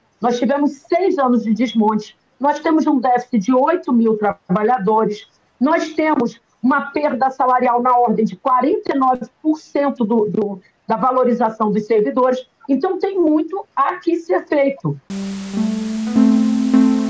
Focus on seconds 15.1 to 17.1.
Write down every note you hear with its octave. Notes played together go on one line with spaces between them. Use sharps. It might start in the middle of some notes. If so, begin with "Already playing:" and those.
Already playing: G3
G3
A3
B3
A3 C4
A3 C4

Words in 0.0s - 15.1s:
Nós tivemos seis anos de desmonte nós temos um déficit de 8 mil trabalhadores, nós temos uma perda salarial na ordem de 49% do, do, da valorização dos servidores. Então, tem muito a que ser feito.